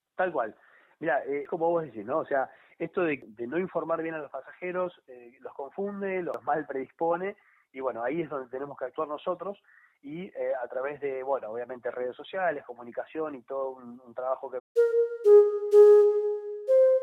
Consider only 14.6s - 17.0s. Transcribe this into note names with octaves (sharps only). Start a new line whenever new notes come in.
A#4
G#4
G#4
C5